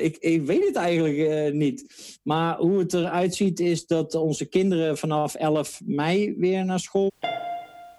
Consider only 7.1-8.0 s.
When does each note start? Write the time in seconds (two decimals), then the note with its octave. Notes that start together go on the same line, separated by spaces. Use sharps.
7.24 F5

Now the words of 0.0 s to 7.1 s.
Ik, ik weet het eigenlijk uh, niet. Maar hoe het eruit ziet, is dat onze kinderen vanaf 11 mei weer naar school